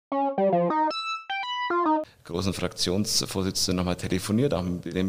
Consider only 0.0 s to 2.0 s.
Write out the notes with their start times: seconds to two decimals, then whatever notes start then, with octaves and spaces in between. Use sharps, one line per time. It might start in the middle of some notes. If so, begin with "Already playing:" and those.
0.12 C#4
0.38 G3
0.52 F3
0.70 D#4
0.91 E6
1.30 G5
1.43 B5
1.70 F4
1.85 D#4